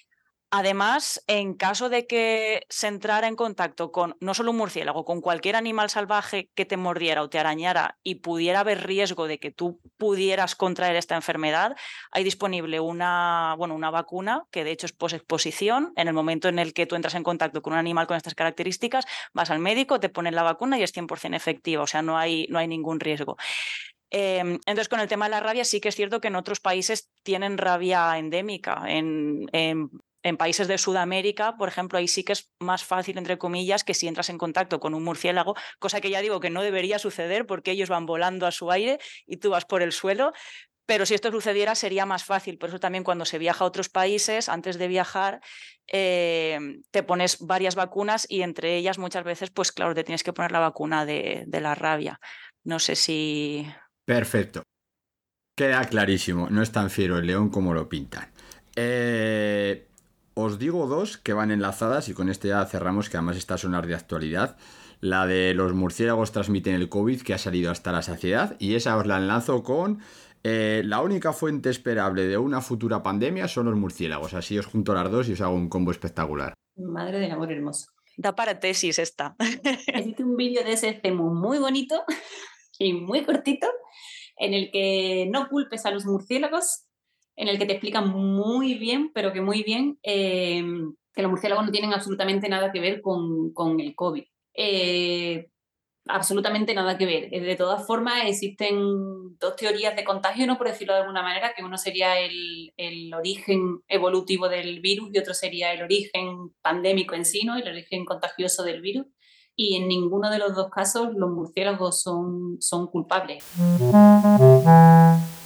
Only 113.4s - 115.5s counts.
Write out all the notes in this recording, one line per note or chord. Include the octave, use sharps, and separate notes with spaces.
F3
B2
G#3
G#3
C3
E3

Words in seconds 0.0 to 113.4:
Además, en caso de que se entrara en contacto con no solo un murciélago, con cualquier animal salvaje que te mordiera o te arañara y pudiera haber riesgo de que tú pudieras contraer esta enfermedad, hay disponible una, bueno, una vacuna que de hecho es posexposición. En el momento en el que tú entras en contacto con un animal con estas características, vas al médico, te ponen la vacuna y es 100% efectiva, o sea, no hay, no hay ningún riesgo. Em, entonces, con el tema de la rabia, sí que es cierto que en otros países tienen rabia endémica. En, en países de Sudamérica, por ejemplo, ahí sí que es más fácil, entre comillas, que si entras en contacto con un murciélago, cosa que ya digo que no debería suceder porque ellos van volando a su aire y tú vas por el suelo. Pero si esto sucediera sería más fácil. Por eso también cuando se viaja a otros países, antes de viajar, eh, te pones varias vacunas y entre ellas muchas veces, pues claro, te tienes que poner la vacuna de, la rabia. No sé si... Perfecto. Queda clarísimo. No es tan fiero el león como lo pintan. Eh, os digo dos que van enlazadas y con este ya cerramos, que además está a sonar de actualidad. La de los murciélagos transmiten el COVID, que ha salido hasta la saciedad, y esa os la enlazo con eh, la única fuente esperable de una futura pandemia son los murciélagos. Así os junto las dos y os hago un combo espectacular. Madre del amor hermoso. Da para tesis esta. Existe un vídeo de ese CEMU muy bonito y muy cortito en el que no culpes a los murciélagos, en el que te explican muy bien, pero que muy bien, eh, que los murciélagos no tienen absolutamente nada que ver con, con el COVID. Eh, absolutamente nada que ver. De todas formas, existen dos teorías de contagio, ¿no? por decirlo de alguna manera, que uno sería el, el, origen evolutivo del virus y otro sería el origen pandémico en sí, el origen contagioso del virus y en ninguno de los dos casos los murciélagos son, son culpables.